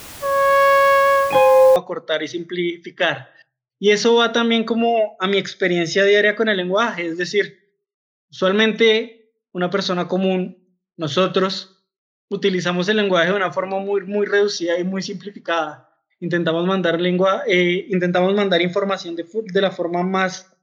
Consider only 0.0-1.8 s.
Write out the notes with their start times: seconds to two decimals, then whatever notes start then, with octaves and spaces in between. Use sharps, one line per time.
0.23 C#5
1.30 C5 G#5 D#7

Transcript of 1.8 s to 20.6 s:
acortar y simplificar. Y eso va también como a mi experiencia diaria con el lenguaje, es decir, usualmente una persona común, nosotros, utilizamos el lenguaje de una forma muy, muy reducida y muy simplificada. Intentamos mandar, lengua, eh, intentamos mandar información de, de la forma más